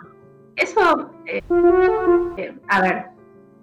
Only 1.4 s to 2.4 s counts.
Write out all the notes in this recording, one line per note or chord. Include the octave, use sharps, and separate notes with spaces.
F4
F4
F#4
A4
F#4
F4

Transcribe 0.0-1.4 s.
eso,